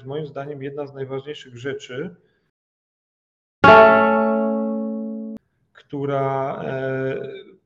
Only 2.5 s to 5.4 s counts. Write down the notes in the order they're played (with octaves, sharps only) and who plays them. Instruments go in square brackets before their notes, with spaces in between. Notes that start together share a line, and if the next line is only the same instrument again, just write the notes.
[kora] A3 C#4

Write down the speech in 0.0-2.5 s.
moim zdaniem jedna z najważniejszych rzeczy,